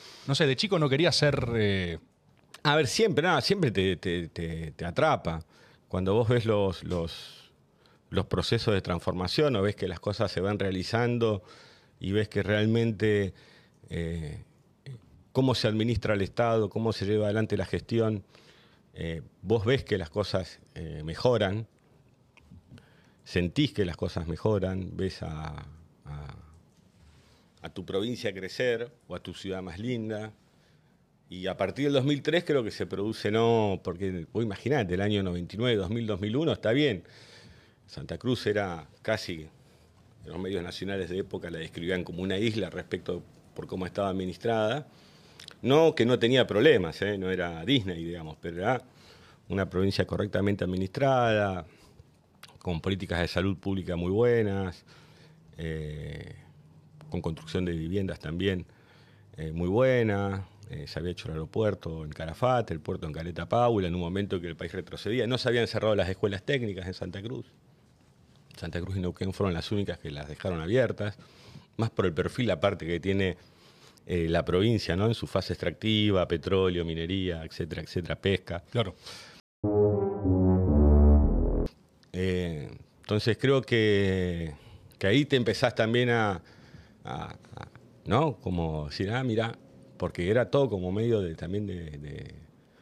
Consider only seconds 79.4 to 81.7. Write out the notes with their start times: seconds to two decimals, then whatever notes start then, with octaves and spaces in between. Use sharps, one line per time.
79.64 G#2
79.92 G3
80.24 F#2
80.67 D2
81.22 E1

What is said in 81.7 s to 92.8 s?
Eh, entonces creo que, que ahí te empezás también a, a- a- ¿no? Como decir, ah, mira, porque era todo como medio de, también de, de-